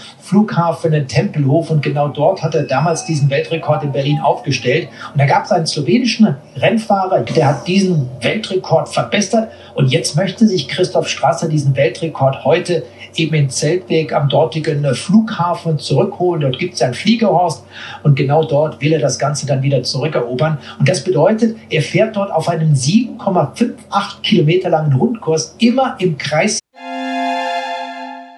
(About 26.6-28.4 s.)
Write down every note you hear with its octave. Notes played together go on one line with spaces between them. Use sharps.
C4 F5 G#5 A5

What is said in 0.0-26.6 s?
Flughafen, den Tempelhof. Und genau dort hat er damals diesen Weltrekord in Berlin aufgestellt. Und da gab es einen slowenischen Rennfahrer, der hat diesen Weltrekord verbessert. Und jetzt möchte sich Christoph Strasser diesen Weltrekord heute eben in Zeltweg am dortigen Flughafen zurückholen. Dort gibt es ein Fliegerhorst und genau dort will er das Ganze dann wieder zurückerobern. Und das bedeutet, er fährt dort auf einem 7,58 Kilometer langen Rundkurs immer im Kreis